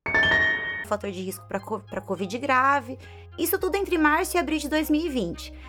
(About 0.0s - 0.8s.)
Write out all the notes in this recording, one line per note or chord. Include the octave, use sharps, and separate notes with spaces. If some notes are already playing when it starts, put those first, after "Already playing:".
C#7
A6
G7
A#6